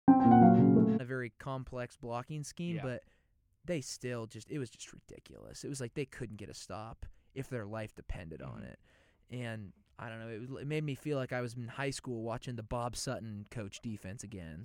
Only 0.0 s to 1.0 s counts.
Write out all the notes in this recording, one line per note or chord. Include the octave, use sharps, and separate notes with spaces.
C4 G5
G5
A#2
F#5
F#3 F5
C#3
A3